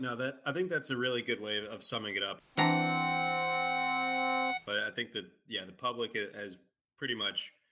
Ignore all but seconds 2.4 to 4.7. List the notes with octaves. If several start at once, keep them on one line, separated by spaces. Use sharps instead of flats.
E3 C4 D4 F#5 A#5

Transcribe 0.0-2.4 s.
No, that I think that's a really good way of summing it up.